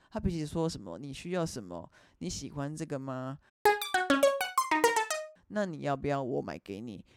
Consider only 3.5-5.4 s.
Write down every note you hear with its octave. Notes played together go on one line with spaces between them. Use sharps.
G#4
D6
F#4
C#4
C#5
F#5
C6
D#4
A#4
A4
D#5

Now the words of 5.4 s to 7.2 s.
那你要不要我买给你？